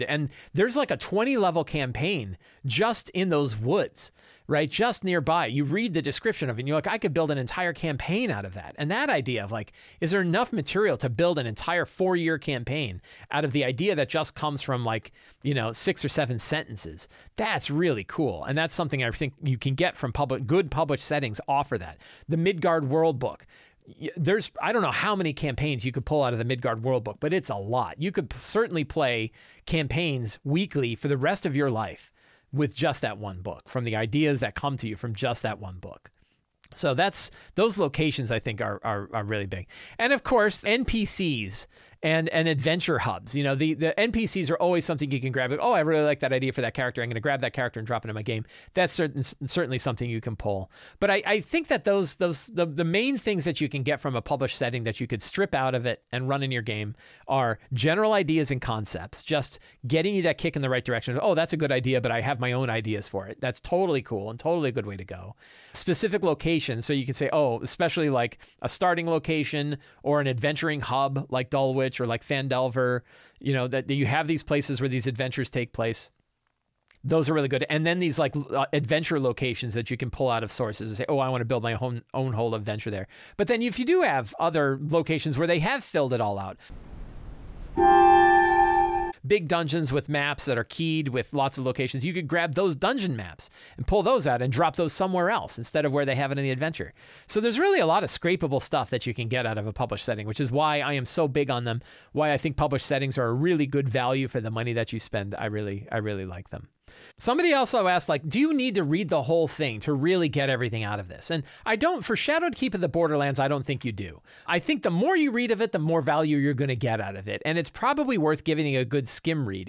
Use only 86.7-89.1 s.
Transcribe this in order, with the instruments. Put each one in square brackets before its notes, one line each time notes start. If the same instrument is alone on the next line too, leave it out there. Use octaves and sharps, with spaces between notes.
[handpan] F4 G4 [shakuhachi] G5 [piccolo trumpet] A5